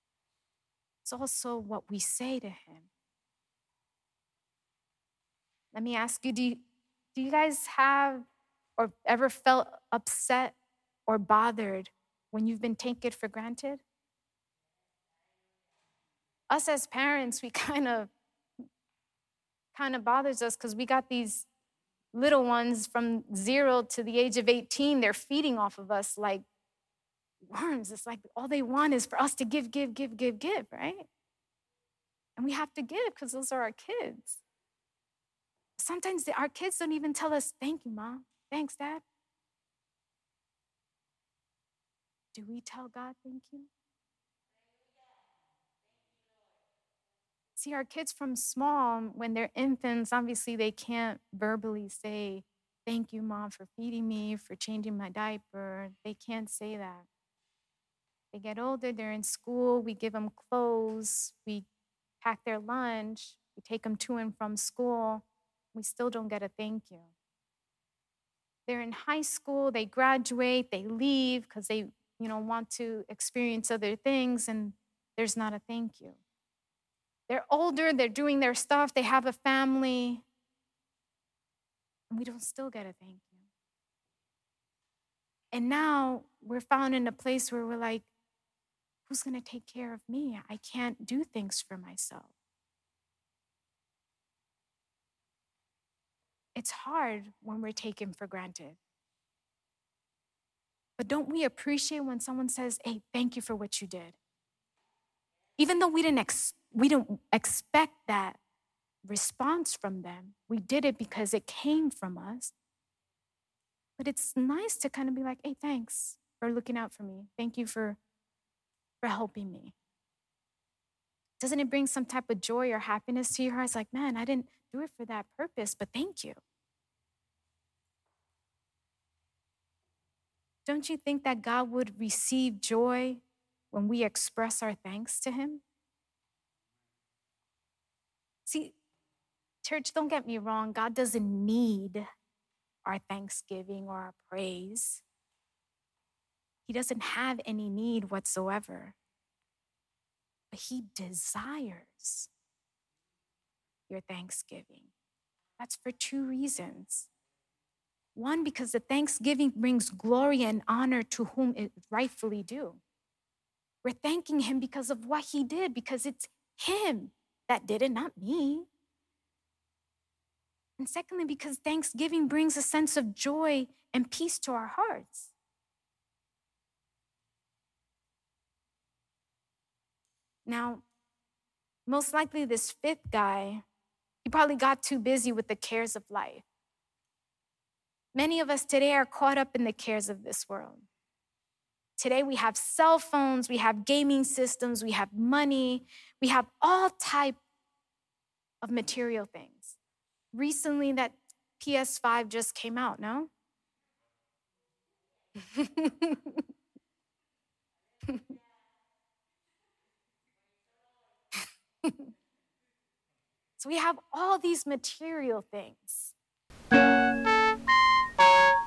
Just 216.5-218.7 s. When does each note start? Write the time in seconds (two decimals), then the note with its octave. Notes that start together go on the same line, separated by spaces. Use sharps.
216.72 A#3 C#4 F#5 G#6 E7
217.25 A4
217.68 C6 A#6
218.19 C#5 A#5 C#6 G#6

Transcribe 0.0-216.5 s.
it's also what we say to Him. Let me ask you do, you do you guys have or ever felt upset or bothered when you've been taken for granted? Us as parents, we kind of kind of bothers us because we got these little ones from zero to the age of 18, they're feeding off of us like worms. It's like all they want is for us to give, give, give, give, give, right? And we have to give because those are our kids. Sometimes our kids don't even tell us, thank you, mom. Thanks, dad. Do we tell God thank you? See, our kids from small, um, when they're infants, obviously they can't verbally say, Thank you, mom, for feeding me, for changing my diaper. They can't say that. They get older, they're in school, we give them clothes, we pack their lunch, we take them to and from school. We still don't get a thank you. They're in high school, they graduate, they leave because they, you know, want to experience other things, and there's not a thank you. They're older, they're doing their stuff, they have a family, and we don't still get a thank you. And now we're found in a place where we're like, who's going to take care of me? I can't do things for myself. It's hard when we're taken for granted. But don't we appreciate when someone says, hey, thank you for what you did? Even though we didn't expect we don't expect that response from them. We did it because it came from us. But it's nice to kind of be like, hey, thanks for looking out for me. Thank you for, for helping me. Doesn't it bring some type of joy or happiness to your heart? It's like, man, I didn't do it for that purpose, but thank you. Don't you think that God would receive joy when we express our thanks to Him? See, church, don't get me wrong, God doesn't need our thanksgiving or our praise. He doesn't have any need whatsoever. But He desires your thanksgiving. That's for two reasons. One, because the thanksgiving brings glory and honor to whom it rightfully due. We're thanking Him because of what He did, because it's Him that did it, not me. And secondly, because Thanksgiving brings a sense of joy and peace to our hearts. Now, most likely, this fifth guy, he probably got too busy with the cares of life. Many of us today are caught up in the cares of this world. Today we have cell phones, we have gaming systems, we have money, we have all type of material things. Recently that PS5 just came out, no? so we have all these material things,